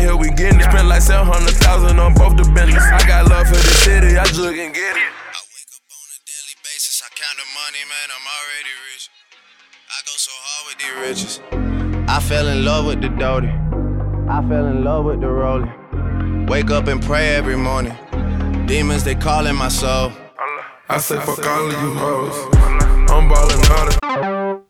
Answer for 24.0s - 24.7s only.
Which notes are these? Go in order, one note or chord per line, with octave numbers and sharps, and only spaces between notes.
D4
C4
C#3
G3